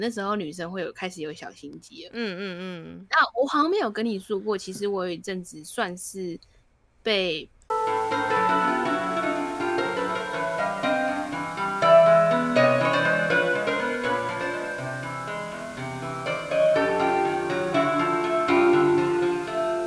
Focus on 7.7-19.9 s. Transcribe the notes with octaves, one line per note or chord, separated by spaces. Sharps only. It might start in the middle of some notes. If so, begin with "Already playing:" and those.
Already playing: A4 B4
A2
A2 A#4 C5
A4 B4
F#3
E4 F#4
B3
F4 G4
F#3 E4 F#4
A3
E4
D#4 F4
C4
A2 F4 G4
A#4 C5
F#3
A4 B4
A3
A#4 C5
E3 B4 C#5
G3 D#5 F5
C4 D#5 F5
G2
E3
G3
E3 D5 E5
G#3
B3
C3 C#5 D#5
E3 C#5
C5 D5
G#3
F3 B4 C#5
G#3
A#4 C5
B3
A#2 B4 C#5
F3
C5 D5
G#3
C3
E3
G#3
E2
C3
E3
D#3 C5 D5
F#3 C#5 D#5
F#2 G4 A4
F#2 F4 G4
D#3
F#3
D3 E4 F#4
F3
A3
G2 F4 G4
D3
F3
F3
A3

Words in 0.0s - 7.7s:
那时候女生会有开始有小心机了。嗯嗯嗯，那我好像没有跟你说过，其实我有一阵子算是被